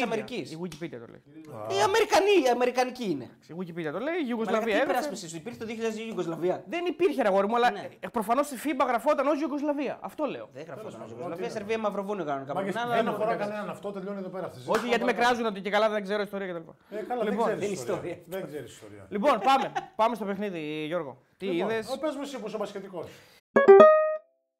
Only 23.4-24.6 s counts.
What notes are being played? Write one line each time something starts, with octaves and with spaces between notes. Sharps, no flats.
C#5
G4
D#5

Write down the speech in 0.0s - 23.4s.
Αμερικής. Η Wikipedia το λέει. Οι Αμερικανοί, οι Αμερικανικοί είναι. Η Wikipedia το λέει. Μαλάκα, Η τι Ιουγκοσλαβία έγραφε. υπεράσπιση σου, υπήρχε το 2002 η Ιουγκοσλαβία; Δεν υπήρχε ρε αγόρι μου, αλλά Ναι. προφανώς στη FIBA γραφόταν ως Ιουγκοσλαβία. Αυτό λέω. Δεν γραφόταν πάντων, ως Ιουγκοσλαβία, ό,τι Σερβία Μαυροβούνιο κανονικά. Μάγκες, πρέπει να είναι, δεν αλλά- αφορά κανέναν αυτό, τελειώνει εδώ πέρα αυτή η συζήτηση. Όχι γιατί με Πάμε κράζουν ότι και καλά δεν ξέρω ιστορία κτλ. Ε, καλά, Λοιπόν, δεν δεν ξέρει είναι ιστορία. ιστορία. Δεν ξέρεις ιστορία. Λοιπόν, πάμε. πάμε στο παιχνίδι, Γιώργο. Τι Λοιπόν, είδες; ε, Πες μου εσύ που είσαι μπασκετικός.